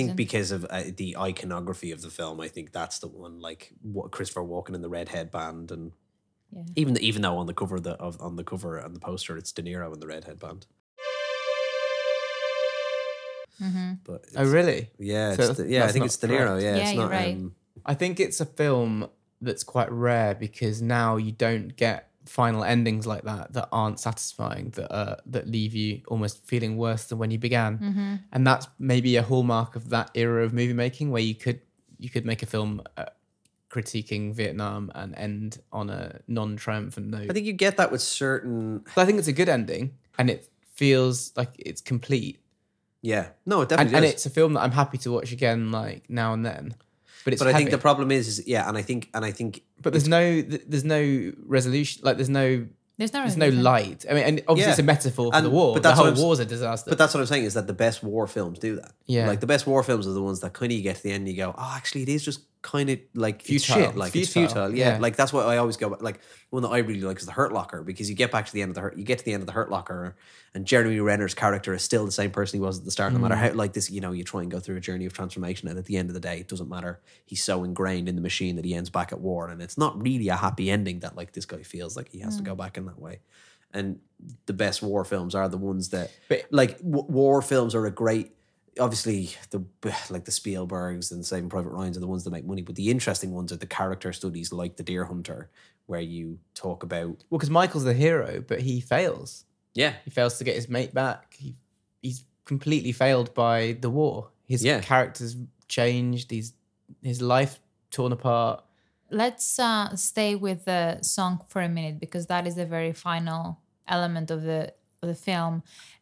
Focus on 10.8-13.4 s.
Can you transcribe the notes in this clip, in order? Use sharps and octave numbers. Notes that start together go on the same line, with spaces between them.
C5 D5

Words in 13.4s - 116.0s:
Mm-hmm. But Oh really? Yeah, So it's the, yeah. I that's think not it's De Niro. correct. Yeah, Yeah, it's you're not. right. Um, I think it's a film that's quite rare because now you don't get final endings like that that aren't satisfying that uh, that leave you almost feeling worse than when you began Mm-hmm. and that's maybe a hallmark of that era of movie making where you could you could make a film uh, critiquing Vietnam and end on a non-triumphant note I think you get that with certain. but I think it's a good ending and it feels like it's complete Yeah, no, it definitely and is. it's a film that I'm happy to watch again like now and then but it's but I think the problem is, is, yeah, and I think, and I think, but there's no there's no resolution like there's no there's no There's no light. I mean, and obviously Yeah. it's a metaphor for And- the war. but the whole what I'm war's a disaster. but that's what I'm saying is that the best war films do that. Yeah. like the best war films are the ones that kind of you get to the end, and you go, oh, actually, it is just kind of like it's Futile. shit. Like It's it's futile, futile. Yeah. yeah. like that's what I always go. Like one that I really like is the Hurt Locker because you get back to the end of the Hurt, you get to the end of the Hurt Locker, and Jeremy Renner's character is still the same person he was at the start. No matter Mm. how like this, you know, you try and go through a journey of transformation, and at the end of the day, it doesn't matter. He's so ingrained in the machine that he ends back at war, and it's not really a happy ending that like this guy feels like he has to go back in that way. And the best war films are the ones that, But- like, w- war films are a great. Obviously, the like the Spielbergs and Saving Private Ryan's are the ones that make money, but the interesting ones are the character studies, like the Deer Hunter, where you talk about well, because Michael's the hero, but he fails. yeah, He fails to get his mate back. He, he's completely failed by the war. His Yeah. character's changed. He's his life torn apart. Let's uh, stay with the song for a minute because that is the very final element of the of the film.